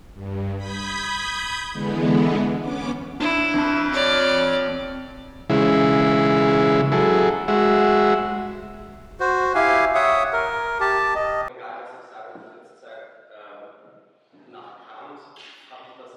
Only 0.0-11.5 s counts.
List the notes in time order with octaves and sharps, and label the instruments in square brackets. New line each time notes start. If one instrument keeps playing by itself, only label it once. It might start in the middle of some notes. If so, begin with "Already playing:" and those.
[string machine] G2
B5 D#6 G6 G#6 B6
D3 E3 G#3 B3
B3 C#4 D6
[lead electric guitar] D4 [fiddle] E4
[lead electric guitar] C4 A5
[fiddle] C#5 D5
[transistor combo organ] C#3 E3 G#3 E4
F#3 E4 G#4 A4
G#3 F#4 E5
[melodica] F#4 C5
E4 G4 F5 G#5
C#5 E5 F#5 D#6
A#4
G4 A5
D#5